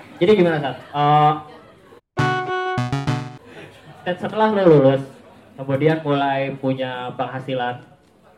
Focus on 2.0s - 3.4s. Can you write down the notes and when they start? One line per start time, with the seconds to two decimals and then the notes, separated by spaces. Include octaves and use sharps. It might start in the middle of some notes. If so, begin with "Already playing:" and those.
2.18 B2 D3 F#4
2.48 F#4
2.78 B2
2.92 C#3
3.07 B2 D3